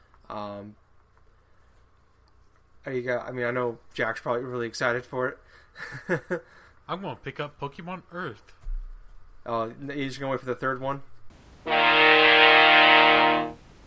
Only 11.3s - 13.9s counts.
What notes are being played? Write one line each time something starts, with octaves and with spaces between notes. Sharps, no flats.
A#2 D#3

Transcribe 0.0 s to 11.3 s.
Um, how you got? I mean, I know Jack's probably really excited for it. I'm going to pick up Pokemon Earth. uh, you're just gonna wait for the third one.